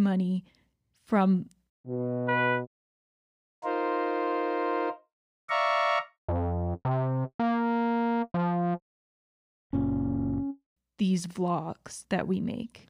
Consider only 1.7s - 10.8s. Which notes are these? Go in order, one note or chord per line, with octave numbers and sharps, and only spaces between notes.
B2
B4
D#4 F4 A#4 C5
D5 E5 F5 A#5 C#6
F2
C3
A#3
F3
F#1 A#2 C#4